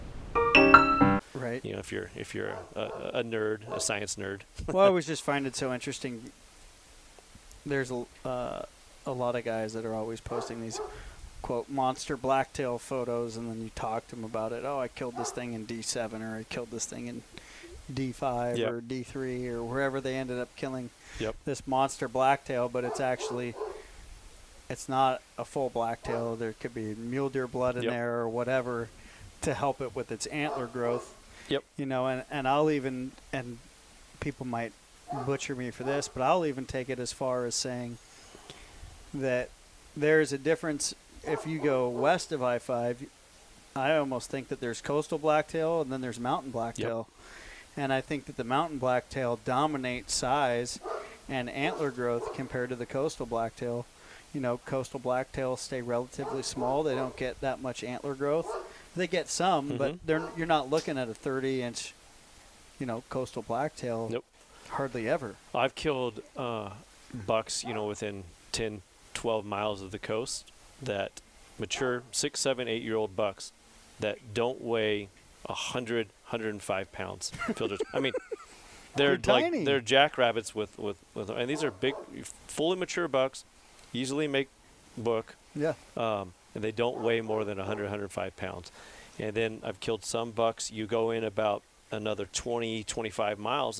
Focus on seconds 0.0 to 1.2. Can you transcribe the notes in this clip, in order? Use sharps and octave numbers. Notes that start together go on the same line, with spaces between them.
A#4 D6
C#4 D#4 G4 E7
E6
G2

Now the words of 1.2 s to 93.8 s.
Right. you know, if you're if you're a, a, a nerd, a science nerd, well, I always just find it so interesting. There's a, uh, a lot of guys that are always posting these quote monster blacktail photos, and then you talk to them about it. Oh, I killed this thing in D7, or I killed this thing in D5 Yep. or D3 or wherever they ended up killing Yep. this monster blacktail, but it's actually it's not a full blacktail. There could be mule deer blood in Yep. there or whatever to help it with its antler growth. Yep. You know, and, and I'll even and people might butcher me for this, but I'll even take it as far as saying that there's a difference if you go west of I five. I almost think that there's coastal blacktail and then there's mountain blacktail. And I think that the mountain blacktail dominates size and antler growth compared to the coastal blacktail. You know, coastal blacktails stay relatively small. They don't get that much antler growth. They get some, Mhm. but they're you're not looking at a 30 inch, you know, coastal blacktail. Nope. Hardly ever. I've killed uh, bucks, you know, within 10, 12 miles of the coast that mature six, seven, eight year old bucks that don't weigh 100, 105 pounds. Filters. I mean, they're, They're like tiny. they're jackrabbits with, with, with, and these are big, fully mature bucks, easily make book, Yeah. um, and they don't weigh more than 100, 105 pounds. And then I've killed some bucks. You go in about another 20, 25 miles